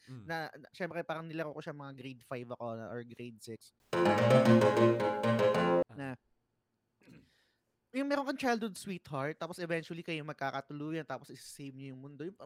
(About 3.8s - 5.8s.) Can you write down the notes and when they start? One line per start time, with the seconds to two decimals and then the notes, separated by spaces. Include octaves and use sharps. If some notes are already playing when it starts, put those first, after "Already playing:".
3.93 F2
4.05 G#2
4.18 A#2
4.30 C3
4.45 A#2
4.61 G#2
4.77 A#2
5.00 G#2
5.23 A#2
5.39 G#2
5.54 F2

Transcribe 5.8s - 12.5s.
Ah. na yung meron kang childhood sweetheart tapos eventually kayo magkakatuluyan tapos i-save niyo yung mundo yung,